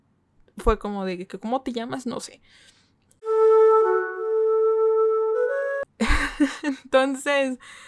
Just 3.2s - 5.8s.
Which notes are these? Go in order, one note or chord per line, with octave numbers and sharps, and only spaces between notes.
A4
F#4
A4
B4
C#5